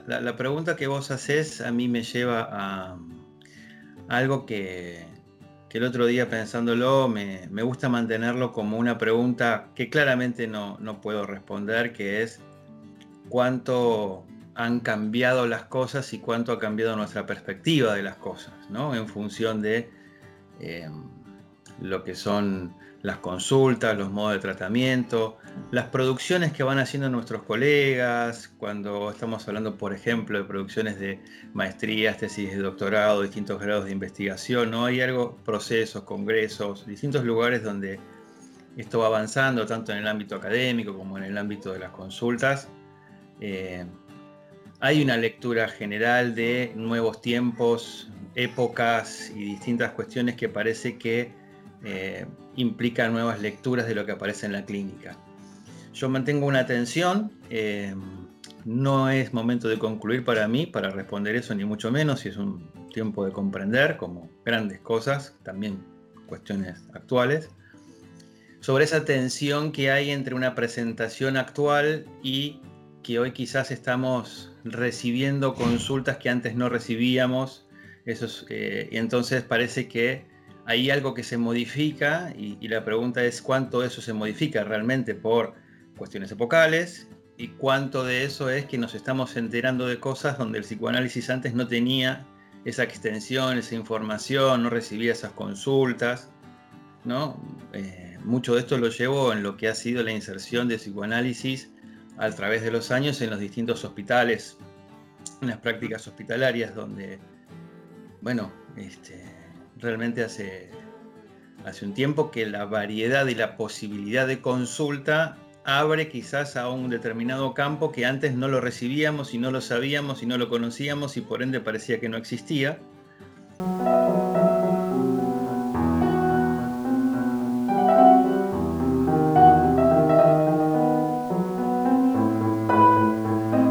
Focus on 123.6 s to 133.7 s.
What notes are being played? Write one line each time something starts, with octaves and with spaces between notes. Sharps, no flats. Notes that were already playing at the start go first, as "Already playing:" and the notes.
Already playing: F#3
B3
E5
D#5
F#3
F#3 E5
F#3
C3
B3
B2
E2
E2 F#4 F#5
B2
B2
C4
B2
B2
G3 G5
F#5
E5
C4 F#4 F#5
G3
E2
C3
D#3
E2 F#4 F#5
C3
E5
D#3
E5
D#3 D#5
D#3
D#5
B3
B3
F#3
B3
C4
A2
A2
A2 B4 B5
A2
A2
C4 D#5